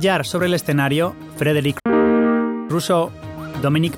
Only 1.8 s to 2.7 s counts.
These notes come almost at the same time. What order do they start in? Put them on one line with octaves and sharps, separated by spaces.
A#3 G4 D#4